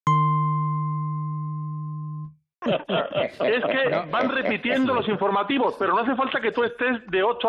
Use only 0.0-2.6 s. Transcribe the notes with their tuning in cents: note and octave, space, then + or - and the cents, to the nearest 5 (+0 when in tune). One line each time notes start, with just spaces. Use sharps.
D#3 -40 C6 +0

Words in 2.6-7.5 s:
Es que van repitiendo los informativos, pero no hace falta que tú estés de 8